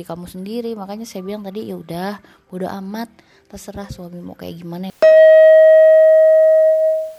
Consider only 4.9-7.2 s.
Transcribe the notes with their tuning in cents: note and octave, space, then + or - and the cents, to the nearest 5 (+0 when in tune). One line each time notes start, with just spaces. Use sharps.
D#5 +30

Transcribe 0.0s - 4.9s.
kamu sendiri. Makanya saya bilang tadi ya udah bodo amat terserah suami mau kayak gimana.